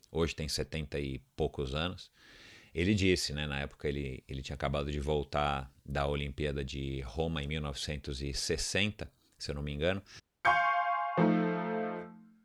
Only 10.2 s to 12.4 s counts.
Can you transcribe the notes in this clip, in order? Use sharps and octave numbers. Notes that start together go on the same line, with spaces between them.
F5 G#5 C6 C#6 G6 C#7
F3 A3 D#4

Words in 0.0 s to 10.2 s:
hoje tem 70 e poucos anos. Ele disse, né, na época ele, ele tinha acabado de voltar da Olimpíada de Roma em 1960, se eu não me engano,